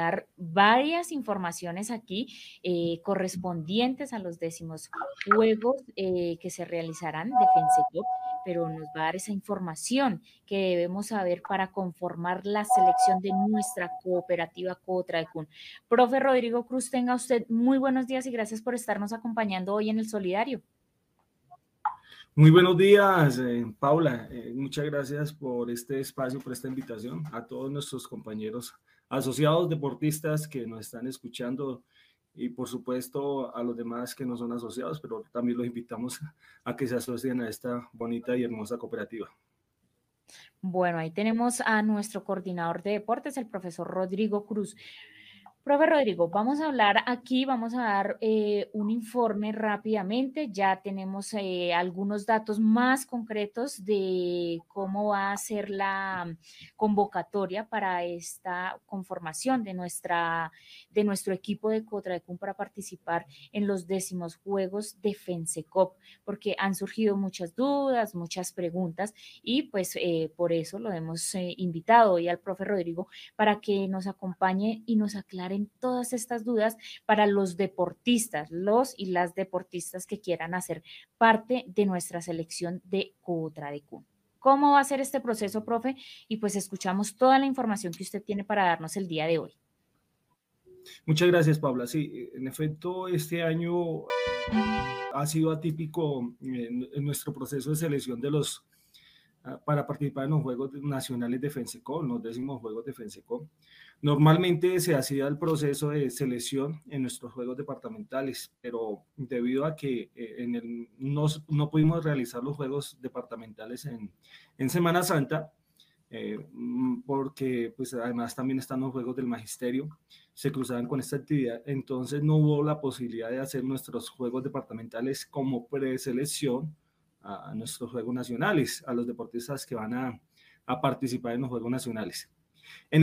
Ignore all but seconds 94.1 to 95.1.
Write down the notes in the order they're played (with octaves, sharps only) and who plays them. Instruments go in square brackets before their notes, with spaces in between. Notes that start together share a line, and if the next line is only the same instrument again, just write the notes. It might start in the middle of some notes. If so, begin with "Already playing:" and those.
Already playing: [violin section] B4 D5
[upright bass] B3
B3
[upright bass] A3 [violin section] G4 B4
[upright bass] A3
C3